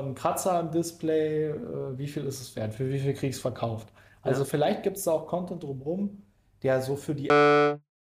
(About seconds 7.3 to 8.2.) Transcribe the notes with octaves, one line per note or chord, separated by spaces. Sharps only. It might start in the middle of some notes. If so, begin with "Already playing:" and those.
Already playing: D3